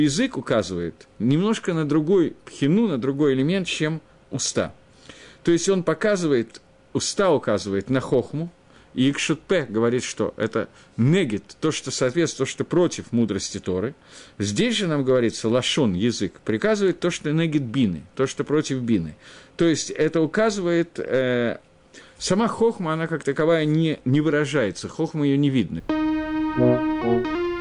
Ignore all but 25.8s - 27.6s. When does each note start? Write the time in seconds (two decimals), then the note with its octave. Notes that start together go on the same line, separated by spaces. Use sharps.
25.89 D#4
26.57 B2
27.01 A#2 F#4
27.25 D#4
27.35 F4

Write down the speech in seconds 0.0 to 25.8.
язык указывает немножко на другой пхину, на другой элемент, чем уста. То есть он показывает уста указывает на хохму, и Икшутпе говорит, что это негит, то, что соответствует, то, что против мудрости Торы. Здесь же нам говорится, лашон, язык, приказывает то, что негит бины, то, что против бины. То есть это указывает, э, сама хохма, она как таковая не, не выражается, хохма ее не видно.